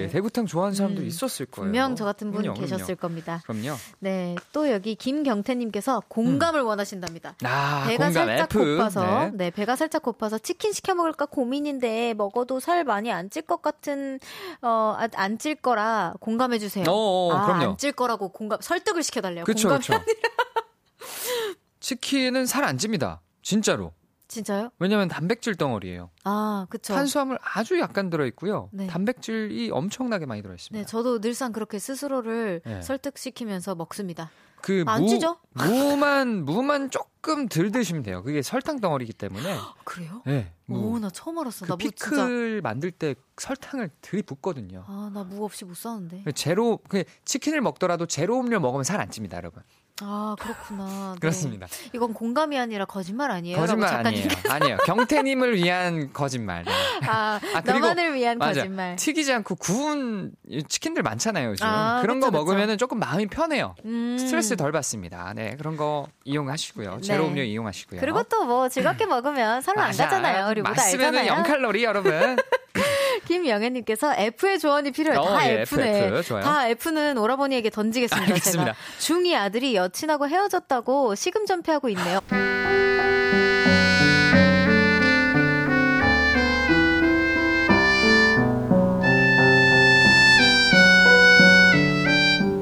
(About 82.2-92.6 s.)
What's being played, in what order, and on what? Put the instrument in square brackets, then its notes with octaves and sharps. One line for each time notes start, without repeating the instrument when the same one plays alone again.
[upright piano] G3 [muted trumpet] B3
[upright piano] G4
G4
G3
F#2
D3
[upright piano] F#2 [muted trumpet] C4
[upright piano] A3 [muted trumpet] D4
[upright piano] C4 [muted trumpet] D4
[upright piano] D3 [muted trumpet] D4
[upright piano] C4 [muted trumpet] F#4
[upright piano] D2 [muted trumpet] D5
[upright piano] B3 [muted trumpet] C5
[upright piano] E3 [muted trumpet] B4
[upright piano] E4 [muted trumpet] C5
[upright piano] E4
[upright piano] C2 [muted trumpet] D5
[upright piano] A3
B2
F#3
[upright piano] C3 [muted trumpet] A5
[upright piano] C3
C3
C2
[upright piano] B3 [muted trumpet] G5
[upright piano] F#3 [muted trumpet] F#5
[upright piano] B4
F#3
[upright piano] D3 [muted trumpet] E5
[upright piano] D4 [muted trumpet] G5
[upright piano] G3